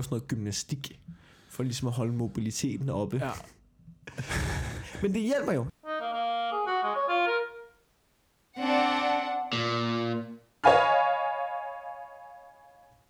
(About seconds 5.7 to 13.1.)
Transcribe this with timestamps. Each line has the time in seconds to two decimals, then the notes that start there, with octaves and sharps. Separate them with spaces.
5.86 D#4
6.01 A#3
6.13 A#3
6.52 G#4
6.67 F#4
6.83 G#3
6.95 C#5
7.09 F4
7.27 A#4
8.59 C4 D4 F#5
9.53 A#2
10.64 C#5 D#5 F5 G#5 B5 F6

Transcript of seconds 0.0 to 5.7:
sådan noget gymnastik, for ligesom at holde mobiliteten oppe. Ja. Men det hjælper jo.